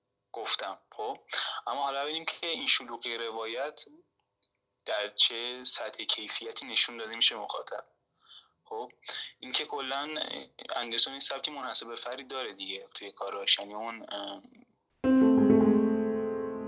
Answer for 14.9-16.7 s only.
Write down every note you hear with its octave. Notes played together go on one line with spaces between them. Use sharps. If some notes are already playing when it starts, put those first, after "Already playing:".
C4
A3
G#3
A3
G#3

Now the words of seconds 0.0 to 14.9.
گفتم خب؟ اما حالا ببینیم که این شلوغی روایت در چه سطح کیفیتی نشون داده میشه مخاطب. خب اینکه کلا اندرسون این سبک منحصر به فردی داره دیگه توی کاراش یعنی اون